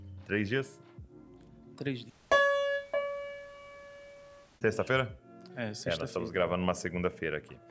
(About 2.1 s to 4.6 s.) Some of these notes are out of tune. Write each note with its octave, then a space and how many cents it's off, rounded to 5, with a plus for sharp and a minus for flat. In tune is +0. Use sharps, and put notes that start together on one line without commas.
C#5 +25
C#5 +40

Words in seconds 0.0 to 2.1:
três dias, Três dias.